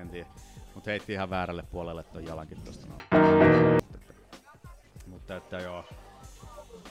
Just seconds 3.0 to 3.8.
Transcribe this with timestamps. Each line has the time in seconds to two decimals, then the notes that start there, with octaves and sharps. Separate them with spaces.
3.12 F#2 D#3 A#3 D#4
3.40 E2 B2 A#3 D#4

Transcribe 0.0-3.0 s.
En tiedä. Mutta heitti ihan väärälle puolelle ton jalankin tosta noin.